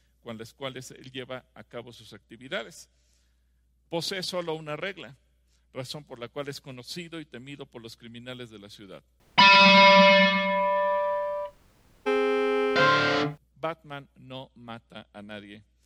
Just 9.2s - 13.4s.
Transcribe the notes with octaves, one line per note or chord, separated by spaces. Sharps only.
D5 B5
C4 G#4
D3 C5 F5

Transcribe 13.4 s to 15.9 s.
Batman no mata a nadie,